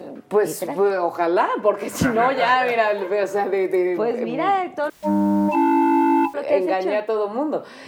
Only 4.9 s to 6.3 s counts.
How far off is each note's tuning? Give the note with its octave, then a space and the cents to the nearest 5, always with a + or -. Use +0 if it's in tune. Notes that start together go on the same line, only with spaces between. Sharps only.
G3 +35 D#4 -30
C#4 +0 E4 +10 A5 +0